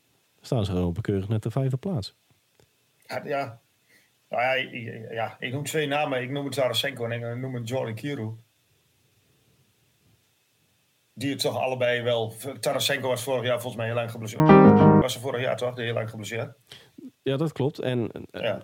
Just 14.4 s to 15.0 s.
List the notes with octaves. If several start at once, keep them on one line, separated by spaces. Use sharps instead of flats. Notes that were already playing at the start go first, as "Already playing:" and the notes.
Already playing: D#3
G3 C4 G4
G#2 A#4
D#3 G3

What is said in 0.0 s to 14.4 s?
Staan ze gewoon op een keurig net de vijfde plaats. Ja, ja. Nou ja, ik- ja, ik noem twee namen. Ik noem het Tarasenko en ik noem het Jordan Kiru. Die het toch allebei wel... Tarasenko was vorig jaar volgens mij heel lang geblesseerd.